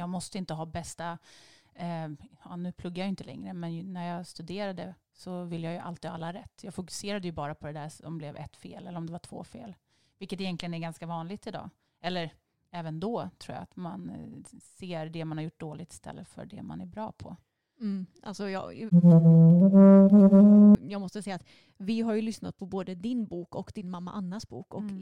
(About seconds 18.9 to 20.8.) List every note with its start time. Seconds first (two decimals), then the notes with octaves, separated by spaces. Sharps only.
18.92 F3
19.02 F3
19.12 E3
19.22 E3
19.51 F3
19.61 G3
19.71 G3
20.11 G#3
20.20 G3
20.31 G3
20.41 G#3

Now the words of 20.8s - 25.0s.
jag, måste säga att vi har ju lyssnat på både din bok och din mamma Annas bok och mm.